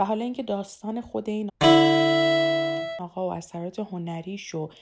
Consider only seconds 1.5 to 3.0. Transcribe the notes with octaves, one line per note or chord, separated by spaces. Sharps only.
D3 E4 E5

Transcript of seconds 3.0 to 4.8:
آقا و اثرات هنریش و